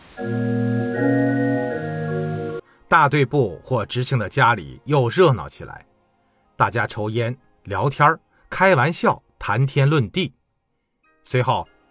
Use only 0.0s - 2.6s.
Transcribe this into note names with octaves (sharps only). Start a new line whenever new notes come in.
A#2 G#3 B3 A#4 C#5
B2 A#3 C#4 B4 D#5
B4 D#5
G#2 D#3 A#3 A#4 C#5
F#4 A#4